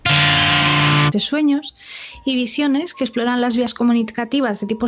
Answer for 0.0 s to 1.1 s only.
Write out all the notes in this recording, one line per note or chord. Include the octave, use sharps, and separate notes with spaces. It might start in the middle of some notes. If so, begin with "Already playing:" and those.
D3 F4